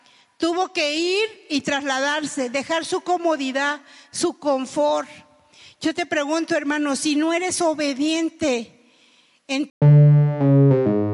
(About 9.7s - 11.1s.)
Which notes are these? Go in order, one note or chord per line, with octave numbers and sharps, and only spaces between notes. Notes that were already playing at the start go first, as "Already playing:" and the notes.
D3
C#3
C3
G#2